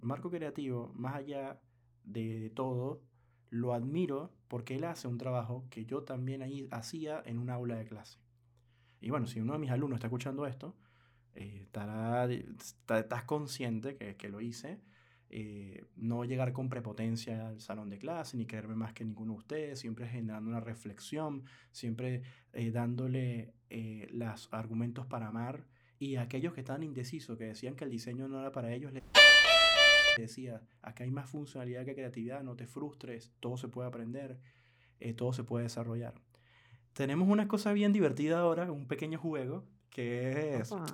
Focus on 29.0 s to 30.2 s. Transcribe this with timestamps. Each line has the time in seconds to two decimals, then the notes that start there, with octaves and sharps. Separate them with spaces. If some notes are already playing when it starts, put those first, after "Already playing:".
29.15 D5
29.45 E5
29.77 D5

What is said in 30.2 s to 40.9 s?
decía, acá hay más funcionalidad que creatividad, no te frustres, todo se puede aprender, eh, todo se puede desarrollar. Tenemos una cosa bien divertida ahora, un pequeño juego, que es